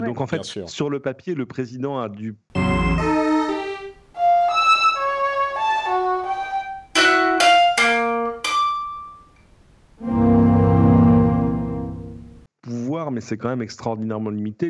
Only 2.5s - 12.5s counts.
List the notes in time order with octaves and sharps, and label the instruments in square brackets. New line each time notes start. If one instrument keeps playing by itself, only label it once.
[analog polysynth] A1 E2 C#3 F#3 C6 E7
D#4 A4 D#5
G4
[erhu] F5
E6
C#5
A5
F#4
G5
[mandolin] E4 F#4 E5 F#6
F5
A#3
D6
[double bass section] G1 C2 A#2 E3 A#3 C4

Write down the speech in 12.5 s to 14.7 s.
pouvoir, mais c'est quand même extraordinairement limité.